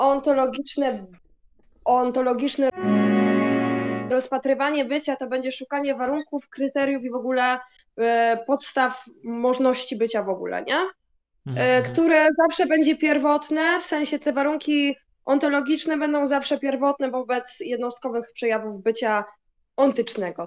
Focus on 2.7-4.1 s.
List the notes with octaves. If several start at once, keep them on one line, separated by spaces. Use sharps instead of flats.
A#2 G#3 C#4 F#4